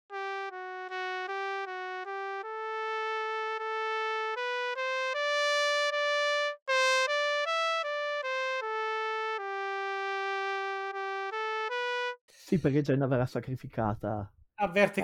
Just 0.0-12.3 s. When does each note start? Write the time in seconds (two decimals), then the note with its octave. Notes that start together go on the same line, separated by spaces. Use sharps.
0.12 G4
0.51 F#4
0.90 F#4
1.28 G4
1.66 F#4
2.05 G4
2.44 A4
3.59 A4
4.36 B4
4.76 C5
5.15 D5
5.92 D5
6.69 C5
7.08 D5
7.46 E5
7.84 D5
8.23 C5
8.62 A4
9.39 G4
10.93 G4
11.32 A4
11.70 B4